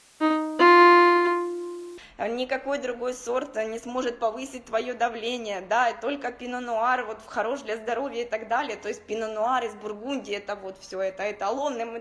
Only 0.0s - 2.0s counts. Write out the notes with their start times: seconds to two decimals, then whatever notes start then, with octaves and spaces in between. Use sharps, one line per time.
0.21 D#4
0.59 F4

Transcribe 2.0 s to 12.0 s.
никакой другой сорт не сможет повысить твое давление, да, и только пино-нуар вот хорош для здоровья и так далее, то есть пино-нуар из Бургундии, это вот все, это эталонно, мы